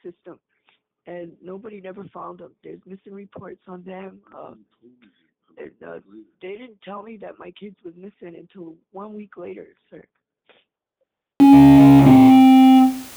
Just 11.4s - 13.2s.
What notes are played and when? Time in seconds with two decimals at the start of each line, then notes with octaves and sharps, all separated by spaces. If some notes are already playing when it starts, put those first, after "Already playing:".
Already playing: C#4
11.53 C#2
11.79 C#2
12.05 A#2 C4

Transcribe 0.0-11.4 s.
system, and nobody never found them. There's missing reports on them. Uh, and, uh, they didn't tell me that my kids was missing until one week later, sir.